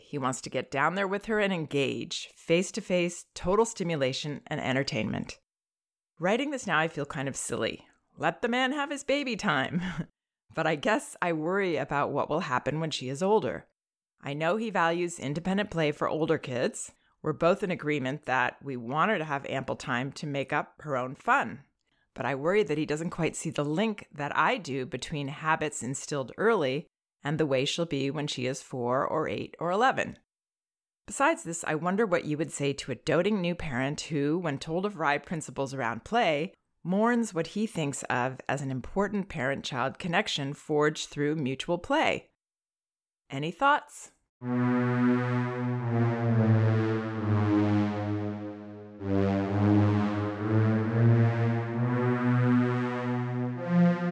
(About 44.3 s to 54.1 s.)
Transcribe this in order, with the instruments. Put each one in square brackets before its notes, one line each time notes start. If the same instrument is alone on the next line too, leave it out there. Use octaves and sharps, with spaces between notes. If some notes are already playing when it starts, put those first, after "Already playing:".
[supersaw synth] B2
A#2
A2
G#2
G2
G#2
A2
A#2
B2
F3